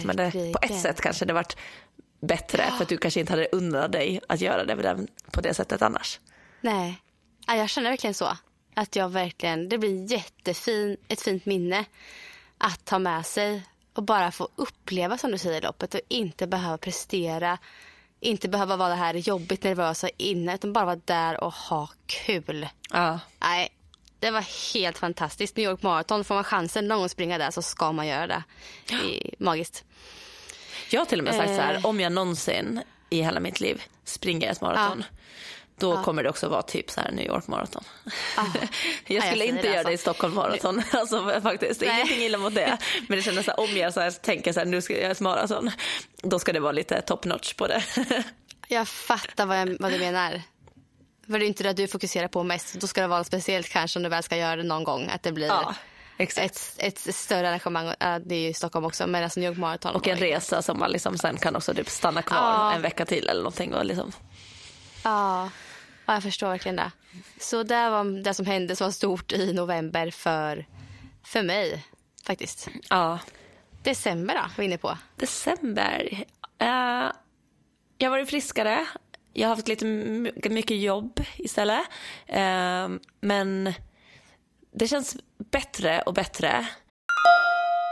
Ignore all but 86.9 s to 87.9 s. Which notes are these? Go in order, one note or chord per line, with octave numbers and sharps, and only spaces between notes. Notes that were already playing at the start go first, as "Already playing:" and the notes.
F6
D#6
F5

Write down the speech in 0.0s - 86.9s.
Men det, på ett sätt kanske det varit bättre för att du kanske inte hade unnat dig att göra det på det sättet annars. Nej, ja, jag känner verkligen så. Att jag verkligen, det blir jättefin, ett fint minne att ta med sig och bara få uppleva som du säger loppet och inte behöva prestera, inte behöva vara det här jobbigt nervösa inne utan bara vara där och ha kul. Ja. Nej, det var helt fantastiskt. New York Marathon, får man chansen någon gång att springa där så ska man göra det. Är magiskt. Jag har till och med sagt så Eh. här, om jag någonsin i hela mitt liv springer ett maraton, då kommer det också vara typ så här New York maraton. jag jag skulle säger inte det göra alltså. det i Stockholm maraton, alltså faktiskt. Nej. Ingenting illa mot det. Men det kändes så här, om jag så här, tänker så här, nu ska jag göra ett maraton, då ska det vara lite top notch på det. Jag fattar vad, jag, vad du menar. För det är inte det du fokuserar på mest. Då ska det vara speciellt kanske om du väl ska göra det någon gång. Att det blir Ja, ett, ett större arrangemang. Det är ju Stockholm också. Men alltså New York Marathon. Och en var resa som man liksom sen kan också typ stanna kvar Ja. en vecka till eller någonting. Och liksom. Ja, ja, jag förstår verkligen det. Så det var det som hände som var stort i november för, för mig faktiskt. Ja. December då, var vi inne på. December. Eh, jag varit friskare. Jag har haft lite my- mycket jobb istället. Eh, men det känns bättre och bättre.